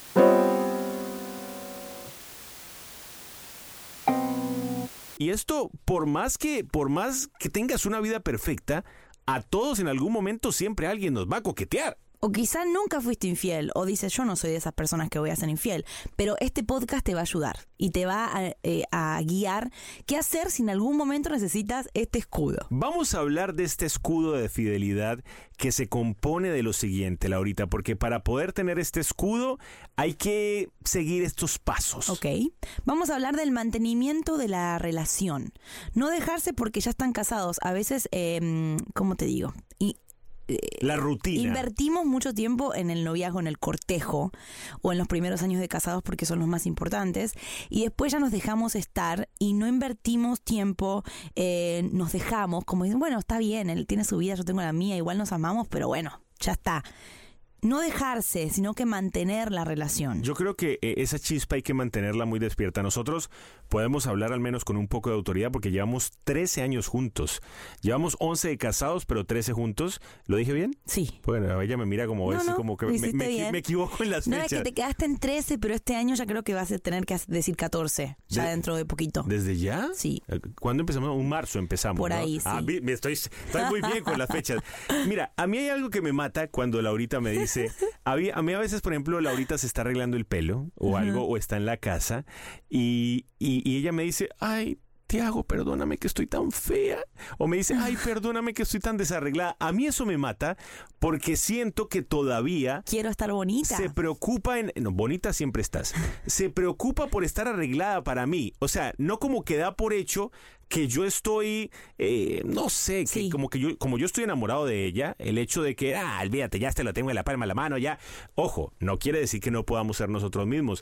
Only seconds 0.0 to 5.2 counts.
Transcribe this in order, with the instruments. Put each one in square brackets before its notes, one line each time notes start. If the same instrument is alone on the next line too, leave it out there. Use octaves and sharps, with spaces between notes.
[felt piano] G3 B3 C4 F4 C#5 D#5
[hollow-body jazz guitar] B1 G#3 B3 C4 D#5 G5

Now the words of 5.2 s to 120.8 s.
Y esto, por más que por más que tengas una vida perfecta, a todos en algún momento siempre alguien nos va a coquetear. O quizá nunca fuiste infiel, o dices yo no soy de esas personas que voy a ser infiel, pero este podcast te va a ayudar y te va a, eh, a guiar qué hacer si en algún momento necesitas este escudo. Vamos a hablar de este escudo de fidelidad que se compone de lo siguiente, Laurita, porque para poder tener este escudo hay que seguir estos pasos. Ok. Vamos a hablar del mantenimiento de la relación. No dejarse porque ya están casados. A veces, eh, ¿cómo te digo? Y, La rutina. Invertimos mucho tiempo en el noviazgo, en el cortejo o en los primeros años de casados porque son los más importantes y después ya nos dejamos estar y no invertimos tiempo, eh, nos dejamos como dicen, bueno, está bien, él tiene su vida, yo tengo la mía, igual nos amamos, pero bueno, ya está. No dejarse, sino que mantener la relación. Yo creo que eh, esa chispa hay que mantenerla muy despierta. Nosotros podemos hablar al menos con un poco de autoridad porque llevamos 13 años juntos. Llevamos 11 de casados, pero 13 juntos. ¿Lo dije bien? Sí. Bueno, ella me mira como, No, es, no, como que me, equivoco en las No, es fechas. que te quedaste en 13, pero este año ya creo que vas a tener que decir 14, ya De- dentro de poquito. ¿Desde ya? Sí. Eh, ¿Cuándo empezamos? Un marzo empezamos. Por ahí, Ah, sí. estoy, estoy muy bien con las fechas. Mira, a mí hay algo que me mata cuando Laurita me dice, a mí, a mí a veces, por ejemplo, Laurita se está arreglando el pelo o algo, o está en la casa, y, y, y ella me dice, ay, Tiago, perdóname que estoy tan fea. O me dice, ay, perdóname que estoy tan desarreglada. A mí eso me mata porque siento que todavía Quiero estar bonita. se preocupa en... No, bonita siempre estás. Se preocupa por estar arreglada para mí. O sea, no como que da por hecho que yo estoy, eh, no sé, que como que yo, como yo estoy enamorado de ella, el hecho de que, ah, olvídate, ya te lo tengo en la palma de la mano, ya. Ojo, no quiere decir que no podamos ser nosotros mismos.